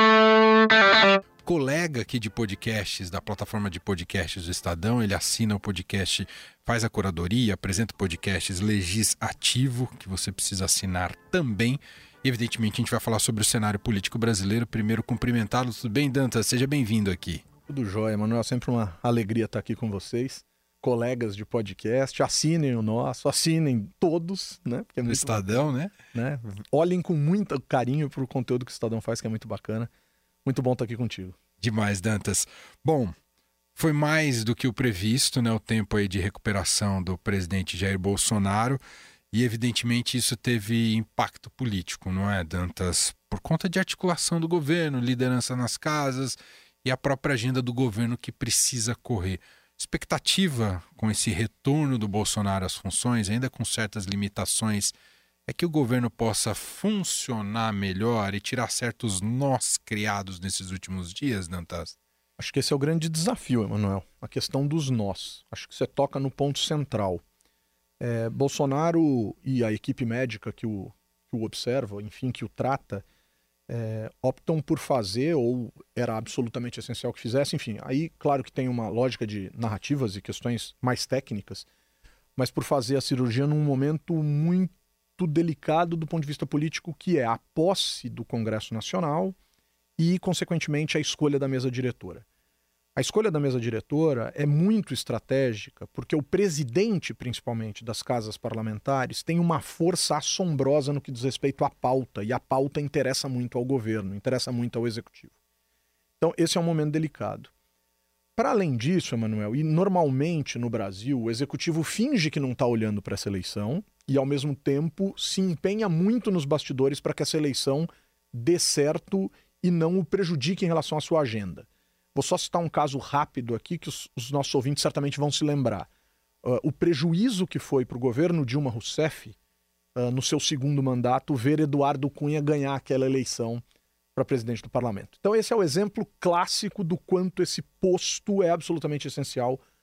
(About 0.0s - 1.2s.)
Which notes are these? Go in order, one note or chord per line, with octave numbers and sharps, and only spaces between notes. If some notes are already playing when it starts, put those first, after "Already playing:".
Already playing: A3
A3
G3
A3
G3